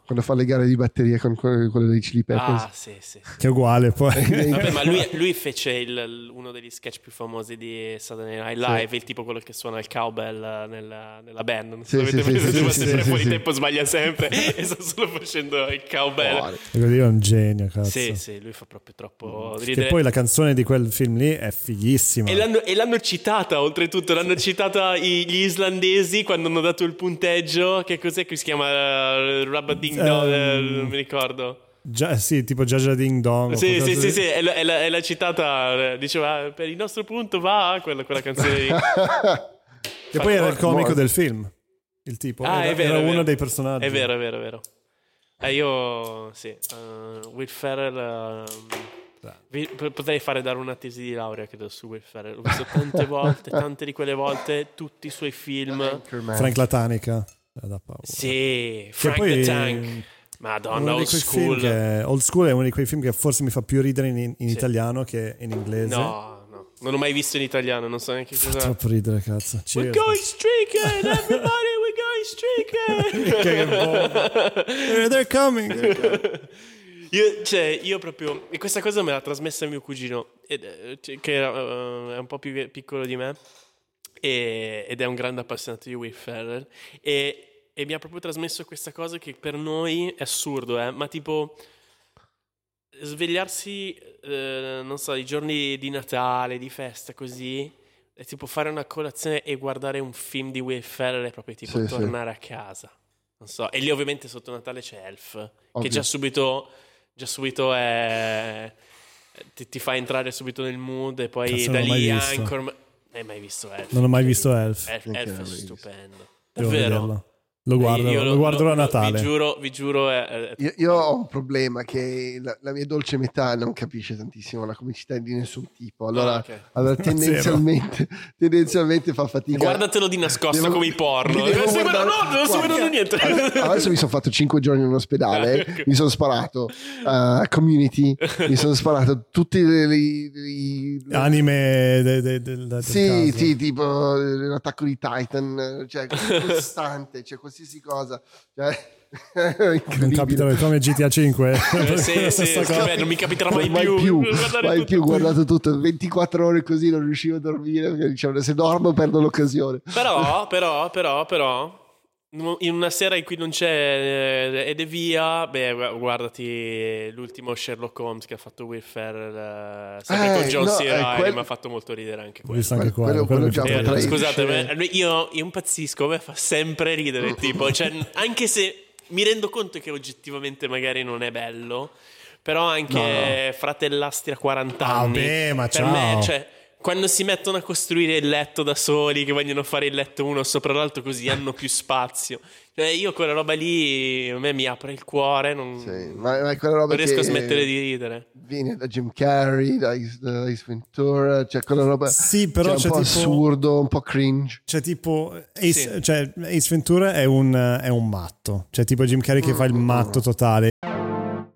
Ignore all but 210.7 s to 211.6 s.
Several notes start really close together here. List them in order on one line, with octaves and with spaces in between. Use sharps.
F3 A3 D#3 G#2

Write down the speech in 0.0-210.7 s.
Quando fa le gare di batteria con quello dei Chili Peppers. Ah, sì, sì. sì. Che è uguale poi. Vabbè, ma lui, lui fece il, uno degli sketch più famosi di Saturday Night Live, sì. il tipo quello che suona il cowbell nella, nella band. Non so se avete visto, sì, sempre fuori tempo, sbaglia sempre e sta solo facendo il cowbell. Lui è un genio, cazzo. Sì, sì, lui fa proprio troppo ridere. E poi la canzone di quel film lì è fighissima. E l'hanno, e l'hanno citata, oltretutto, l'hanno citata gli islandesi quando hanno dato il punteggio, che cos'è che si chiama? Uh, Ding uh, non mi ricordo. Già, sì, tipo Jaja Ding Dong. Sì, sì, sì, sì, è la, è, la, è la, citata, diceva per il nostro punto va quella, quella canzone lì. e poi era il comico del film, il tipo, ah, era, è vero, era uno dei personaggi. È vero, è vero, è vero. Eh, io, sì, uh, Will Ferrell... Uh, vi, potrei fare dare una tesi di laurea, credo, su Ferrell. L'ho visto tante volte, tante di quelle volte, tutti i suoi film. Frank Latanica. Da paura. Sì, Frank poi, the Tank. Madonna, old school. Che, old school è uno di quei film che forse mi fa più ridere in, in sì. italiano che in inglese. No, no, non ho mai visto in italiano, non so neanche cosa. Fa troppo ridere, cazzo. Cheers. We're going streaking, everybody, we're going streaking. They're coming. They're coming. Io, cioè, io proprio. E questa cosa me l'ha trasmessa mio cugino, ed, cioè, che uh, è un po' più piccolo di me, e, ed è un grande appassionato di Ferrell. E e mi ha proprio trasmesso questa cosa che per noi è assurdo, eh? ma tipo svegliarsi, eh, non so, i giorni di Natale, di festa, così, e tipo fare una colazione e guardare un film di Will Ferrell è proprio tipo Sì, tornare a casa. Non so, e lì ovviamente sotto Natale c'è Elf, che Ovvio. già subito, già subito è... Ti, ti fa entrare subito nel mood e poi Cazzo, da lì mai visto. Anchor... Non hai mai visto Elf? Non ho mai visto Elf. Elf, Neanche Elf è stupendo. Devo Davvero? Lo guardo, Io lo, guarderò a lo- Natale. Vi giuro, vi giuro è, è- Io, io ho un problema che la, la mia dolce metà non capisce tantissimo la comicità di nessun tipo. Allora, Ah, ok. allora tendenzialmente, tendenzialmente fa fatica. Guardatelo di nascosto Devo- come i porno. devo Non sto guardare- guardando- no, non sto Guarda, vedendo niente. Adesso adesso mi sono fatto 5 giorni in ospedale, Ok. mi sono sparato uh, community, mi sono sparato tutti le- Anime de- de- del- del Sì, sì, tipo eh, l'attacco di Titan, cioè costante, cioè qualsiasi cosa. Cioè, Non capitano come GTA 5. Eh, sì, sì, sì, beh, non mi capiterà mai, mai più. più, mai tutto. più, ho guardato tutto 24 ore così non riuscivo a dormire perché dicevano se dormo perdo l'occasione Però, però, però, però, in una sera in cui non c'è eh, ed è via, beh, gu- guardati l'ultimo Sherlock Holmes che ha fatto Will Ferrell, eh, sempre Eh, con John no, C. eh, Reilly, quel- mi ha fatto molto ridere anche quello. visto anche Quello- quello. quello fa Eh, scusate, io, io impazzisco, a me fa sempre ridere, tipo, cioè, anche se mi rendo conto che oggettivamente magari non è bello, però anche Fratellastri a 40 Ah, anni, beh, ma per ciao. me, cioè, quando si mettono a costruire il letto da soli, che vogliono fare il letto uno sopra l'altro così hanno più spazio, cioè, io quella roba lì, a me mi apre il cuore, non, Sì, ma, ma è quella roba non riesco che a smettere di ridere. viene da Jim Carrey da Ace, da Ace Ventura cioè quella roba Sì, però cioè, c'è un po' tipo- assurdo un po' cringe Cioè, tipo, Ace, Sì. cioè, Ace Ventura è un, è un matto. Cioè, tipo Jim Carrey che fa il matto totale.